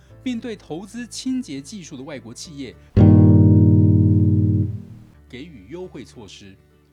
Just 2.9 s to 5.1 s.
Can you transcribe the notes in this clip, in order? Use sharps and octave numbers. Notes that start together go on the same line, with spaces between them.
G2 A#2 D#3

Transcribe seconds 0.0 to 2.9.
并对投资清洁技术的外国企业